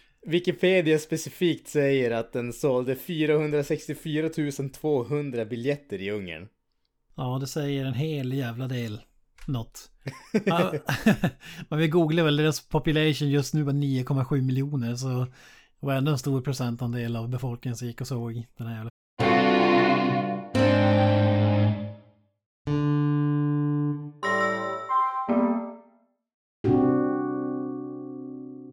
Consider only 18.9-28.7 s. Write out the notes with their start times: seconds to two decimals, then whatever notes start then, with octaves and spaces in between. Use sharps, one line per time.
19.20 G2 C3 F4 F#4 A4
20.55 G#2 C4 D4 G5
22.67 D3
24.23 A2 G3 C6 E6 A#6
24.41 E6
24.89 G5 C6
25.29 G3 A#3 B3
26.64 C3 C4 D4 F#4 G4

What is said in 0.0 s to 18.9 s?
Wikipedia specifikt säger att den sålde 464 200 biljetter i Ungern. Ja, det säger en hel jävla del. Något. Men vi googlar väl, deras population just nu var 9,7 miljoner så det var ändå en stor procentandel av befolkningen som gick och såg den här jävla